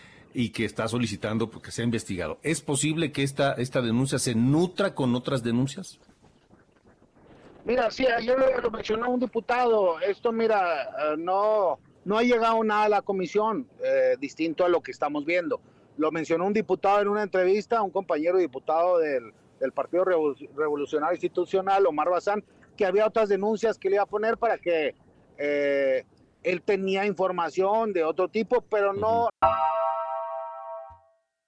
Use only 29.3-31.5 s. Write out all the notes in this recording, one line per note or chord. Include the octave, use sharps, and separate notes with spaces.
E5 G5 A#5 C#6 D#6 E6